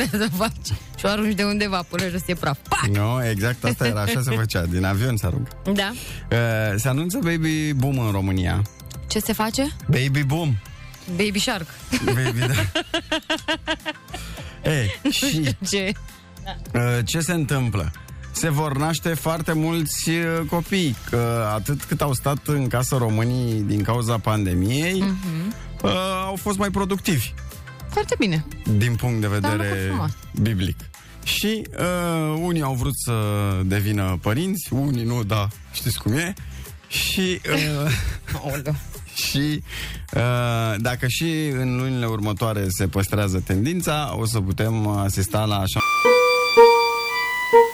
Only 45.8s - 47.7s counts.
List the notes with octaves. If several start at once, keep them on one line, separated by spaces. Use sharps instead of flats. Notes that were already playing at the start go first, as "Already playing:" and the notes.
Already playing: D6
B4
A#4
B5
A#4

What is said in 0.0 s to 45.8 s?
aia să faci și o arunci de undeva până jos e praf. Pac! Nu, exact asta era, așa se făcea, din avion se aruncă. Da. Uh, se anunță Baby Boom în România. Ce se face? Baby Boom. Baby Shark. Baby, da. Ei, și Ce? uh, ce se întâmplă? Se vor naște foarte mulți uh, copii, că atât cât au stat în casă românii din cauza pandemiei, Mhm. uh, au fost mai productivi. Foarte bine. din punct de vedere lucru frumos. biblic. Și uh, unii au vrut să devină părinți, unii nu, da, știți cum e. Și, uh, Aoleu. Și uh, dacă și în lunile următoare se păstrează tendința, o să putem asista la așa